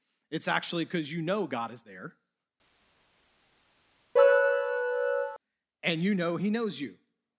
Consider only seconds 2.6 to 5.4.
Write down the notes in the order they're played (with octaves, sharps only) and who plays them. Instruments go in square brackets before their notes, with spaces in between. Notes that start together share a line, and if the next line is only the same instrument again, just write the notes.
[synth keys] B4 C#5 A5 E6 F#6